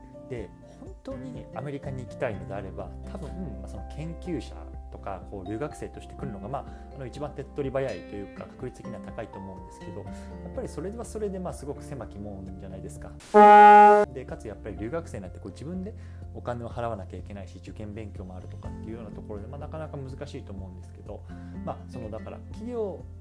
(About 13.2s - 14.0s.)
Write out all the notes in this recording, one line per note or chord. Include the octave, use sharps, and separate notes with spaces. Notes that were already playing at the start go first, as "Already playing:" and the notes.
G#3